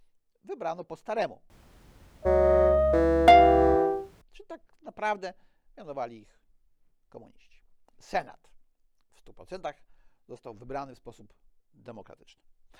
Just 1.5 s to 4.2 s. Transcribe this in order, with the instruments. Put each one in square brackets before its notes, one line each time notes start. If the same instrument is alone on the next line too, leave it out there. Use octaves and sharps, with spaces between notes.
[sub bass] C#2 [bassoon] F#3 [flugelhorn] D#5
[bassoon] E3
[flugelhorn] G4 [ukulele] F5